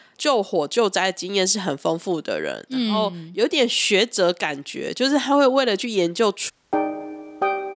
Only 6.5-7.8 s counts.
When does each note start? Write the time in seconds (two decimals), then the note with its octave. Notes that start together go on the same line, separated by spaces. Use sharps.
6.73 D#4 G#4 D5 G5
7.42 G4 D5 G5 D#6